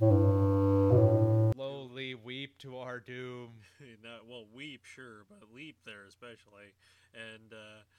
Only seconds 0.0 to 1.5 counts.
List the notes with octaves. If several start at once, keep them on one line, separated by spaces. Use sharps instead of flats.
A2
G2
B2
A2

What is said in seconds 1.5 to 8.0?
Slowly weep to our doom. Not well, weep sure, but leap there especially. And uh,